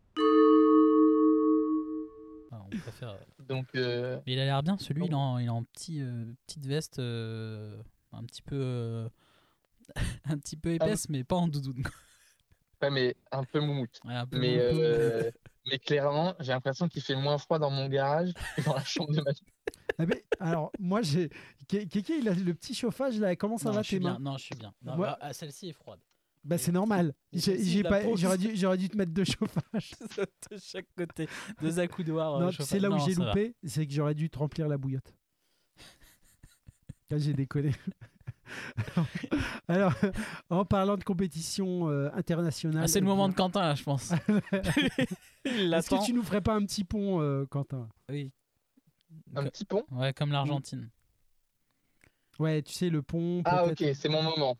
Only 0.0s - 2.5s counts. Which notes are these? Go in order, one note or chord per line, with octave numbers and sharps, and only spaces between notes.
D#4 A4 C#6